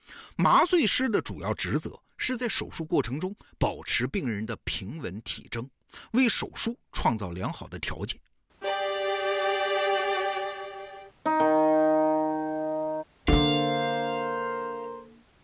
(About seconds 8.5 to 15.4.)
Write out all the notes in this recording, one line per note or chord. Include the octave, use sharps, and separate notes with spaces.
G4 G#4 D5 G5
D#4
D#3
D3 A#3 D4 A#4 C5 F5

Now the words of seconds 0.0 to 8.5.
麻醉师的主要职责是在手术过程中保持病人的平稳体征，为手术创造良好的条件，